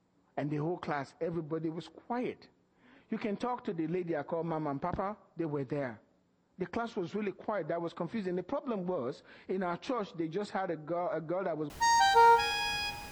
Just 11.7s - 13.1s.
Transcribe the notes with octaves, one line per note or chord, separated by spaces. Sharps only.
A#5
G5
A#4
G#5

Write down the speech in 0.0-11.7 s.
And the whole class, everybody was quiet. You can talk to the lady I call Mama and Papa, they were there the class was really quiet. That was confusing. The problem was in our church, they just had a girl, a girl that was